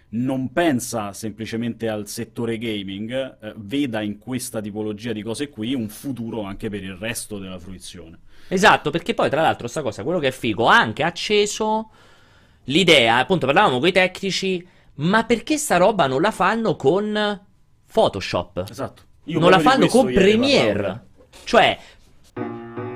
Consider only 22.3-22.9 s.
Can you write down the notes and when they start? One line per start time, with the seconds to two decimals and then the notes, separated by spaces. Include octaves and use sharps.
22.37 B2
22.41 A#2
22.77 B2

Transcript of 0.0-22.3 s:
non pensa semplicemente al settore gaming, eh, veda in questa tipologia di cose qui un futuro anche per il resto della fruizione. Esatto, perché poi tra l'altro sta cosa, quello che è figo, ha anche acceso l'idea, appunto parlavamo con i tecnici, ma perché sta roba non la fanno con Photoshop? Esatto. Io non la fanno con Premiere. Cioè,